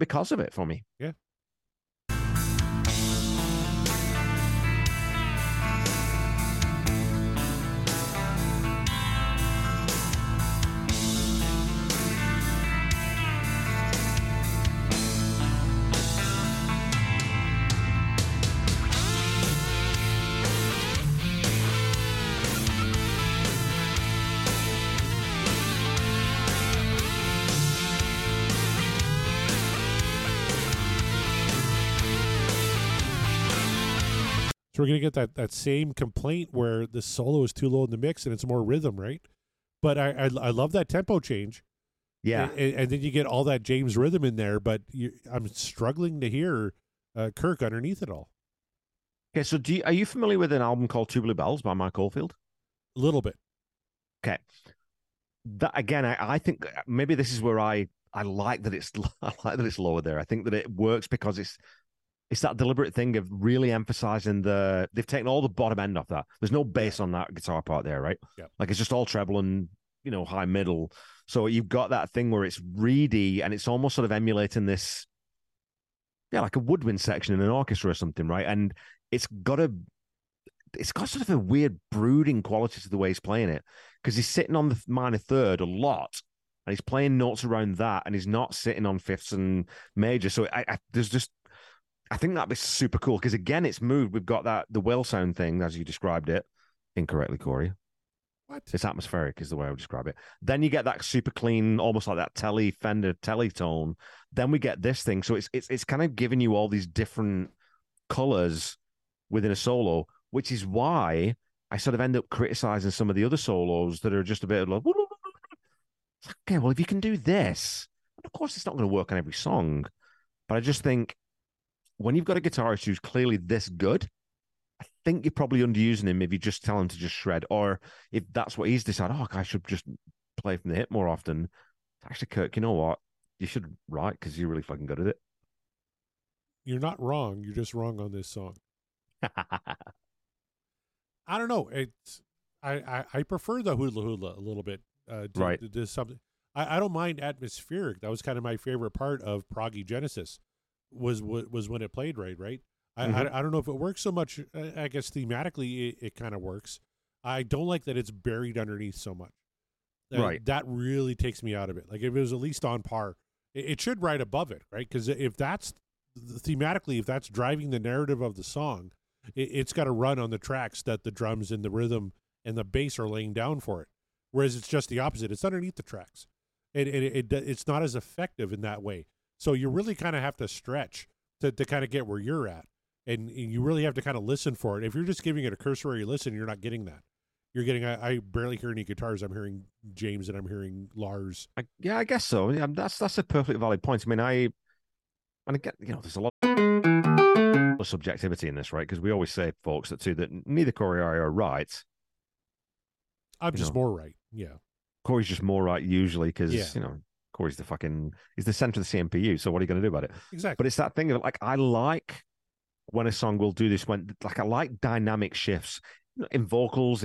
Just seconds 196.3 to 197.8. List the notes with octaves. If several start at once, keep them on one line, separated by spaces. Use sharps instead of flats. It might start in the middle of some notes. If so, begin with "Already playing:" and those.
B3
G#3
E3
D#2
G4
A3
C#3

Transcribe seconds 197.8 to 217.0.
of subjectivity in this, right? Because we always say, folks, that too that neither Corey or I are right. I'm just know. more right. Yeah. Corey's just more right usually because Yeah. you know Corey's the fucking he's the center of the CMPU. So what are you going to do about it? Exactly. But it's that thing of like I like when a song will do this when like I like dynamic shifts in vocals